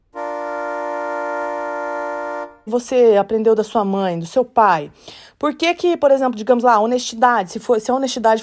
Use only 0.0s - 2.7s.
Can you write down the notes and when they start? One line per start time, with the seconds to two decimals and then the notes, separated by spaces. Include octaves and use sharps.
0.15 D4 F4 A#4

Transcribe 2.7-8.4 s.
você aprendeu da sua mãe, do seu pai? Por que, que, por exemplo, digamos lá, honestidade, se, for, se a honestidade